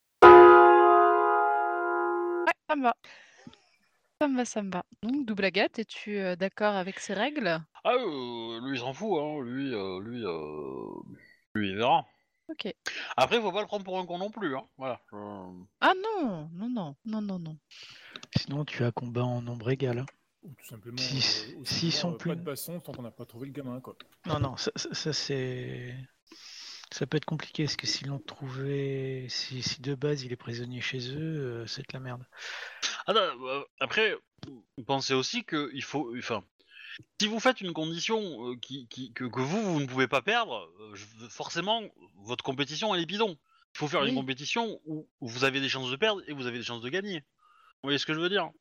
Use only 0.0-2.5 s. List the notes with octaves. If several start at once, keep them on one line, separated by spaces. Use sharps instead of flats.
F4 G#4 B4 F5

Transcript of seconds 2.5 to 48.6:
ça me va. Ça me va, ça me va. Donc, double agate, es-tu euh, d'accord avec ces règles? Ah, euh, lui, il s'en fout, hein. Lui, euh, lui, euh, lui, il verra. Ok. Après, faut pas le prendre pour un con non plus, hein. Voilà. Euh, Ah non, non, non, non, non, non. Sinon, tu as combat en nombre égal. hein. Ou tout simplement, Si- euh, s'ils sont euh, plus- pas de basson tant qu'on n'a pas trouvé le gamin quoi. Non, non, ça, ça- ça, c'est. Ça peut être compliqué, parce que s'ils l'ont trouvé. Si, si de base il est prisonnier chez eux, euh, c'est de la merde. Ah, non, euh, après, pensez aussi que il faut, enfin, si vous faites une condition euh, qui, qui- que, que vous, vous ne pouvez pas perdre, euh, je- forcément, votre compétition, elle est bidon. Il faut faire Oui. une compétition où, où vous avez des chances de perdre et vous avez des chances de gagner. Vous voyez ce que je veux dire?